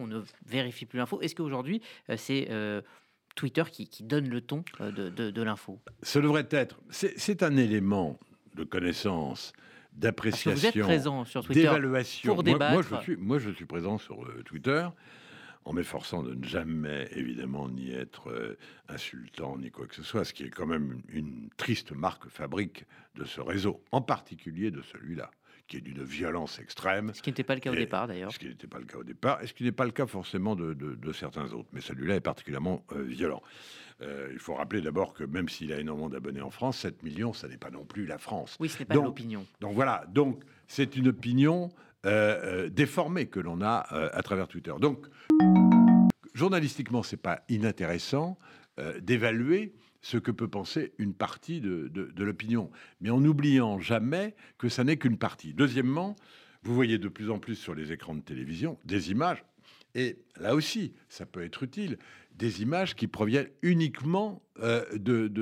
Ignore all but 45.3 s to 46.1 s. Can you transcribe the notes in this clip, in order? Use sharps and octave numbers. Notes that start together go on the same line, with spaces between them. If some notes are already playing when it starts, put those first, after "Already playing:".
Already playing: D#4
F#3
A#3
A#3
F#3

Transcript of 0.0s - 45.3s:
On ne vérifie plus l'info. Est-ce qu'aujourd'hui, c'est Twitter qui, donne le ton de, de l'info? Ce devrait être. C'est un élément de connaissance d'appréciation, d'évaluation. Pour moi, moi, je suis, moi, je suis présent sur euh, Twitter en m'efforçant de ne jamais, évidemment, ni être euh, insultant, ni quoi que ce soit, ce qui est quand même une triste marque fabrique de ce réseau, en particulier de celui-là qui est d'une violence extrême. Ce qui n'était pas le cas au départ, d'ailleurs. Ce qui n'était pas le cas au départ, et ce qui n'est pas le cas forcément de, certains autres. Mais celui-là est particulièrement euh, violent. Euh, il faut rappeler d'abord que même s'il a énormément d'abonnés en France, 7 millions, ça n'est pas non plus la France. Oui, ce n'est pas l'opinion. Donc voilà, donc c'est une opinion euh, déformée que l'on a à travers Twitter. Donc,